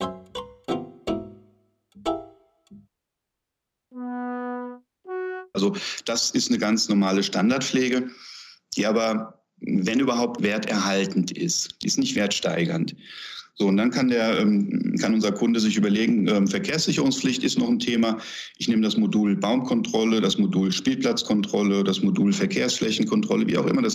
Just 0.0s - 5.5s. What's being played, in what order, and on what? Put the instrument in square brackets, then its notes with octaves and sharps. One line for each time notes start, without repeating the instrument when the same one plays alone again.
[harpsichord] F#2 C5 E5 G#5 C6
B4 A#5 C6
C3 D#3 F3 A#3 B3 F4
G#2 B2 A#3 D#4 E4
E4 G4 G#4 A#4 E5 F5
[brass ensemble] B3
F#4